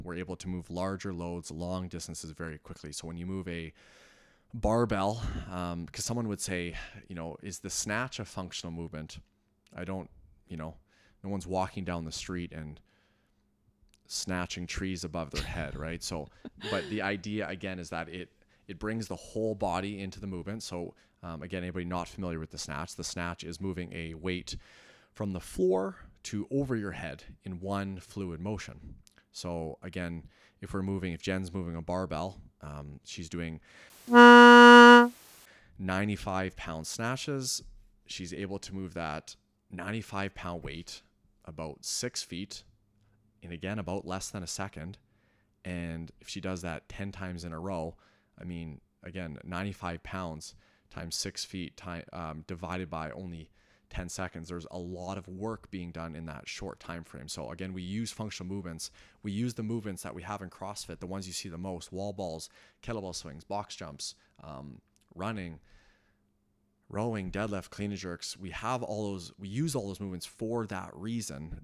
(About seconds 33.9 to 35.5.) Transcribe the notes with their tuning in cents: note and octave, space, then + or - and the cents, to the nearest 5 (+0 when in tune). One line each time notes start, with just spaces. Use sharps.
B3 -45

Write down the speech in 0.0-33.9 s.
We're able to move larger loads, long distances very quickly. So when you move a barbell, um, because someone would say, you know, is the snatch a functional movement? I don't, you know, no one's walking down the street and snatching trees above their head, right? So, but the idea again is that it it brings the whole body into the movement. So, um, again, anybody not familiar with the snatch, the snatch is moving a weight from the floor to over your head in one fluid motion. So, again, if we're moving, if Jen's moving a barbell, um, she's doing